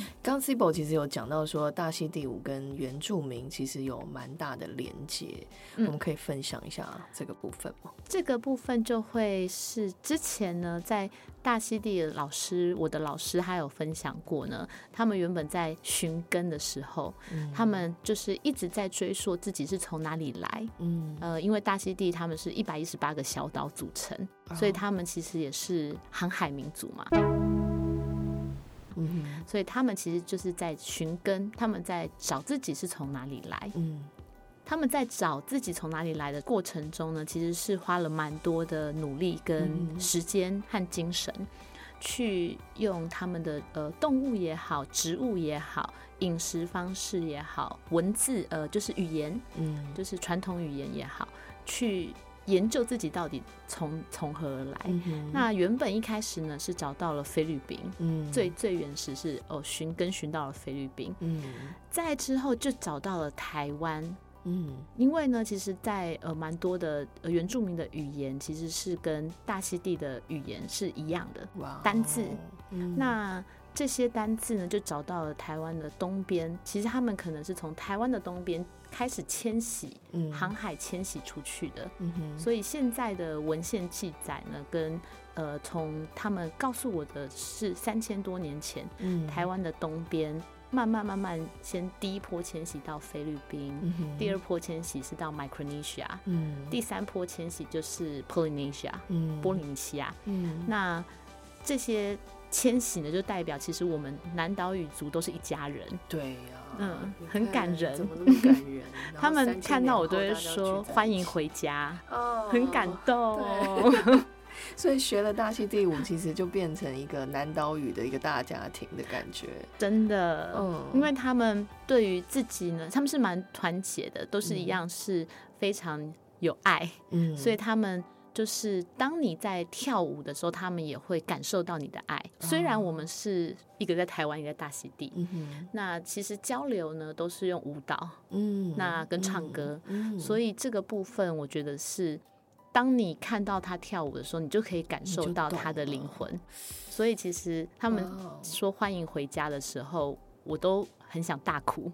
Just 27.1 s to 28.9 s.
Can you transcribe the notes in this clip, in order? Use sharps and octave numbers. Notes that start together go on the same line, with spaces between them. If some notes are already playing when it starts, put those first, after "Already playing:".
C#2 C#3 G#3 E4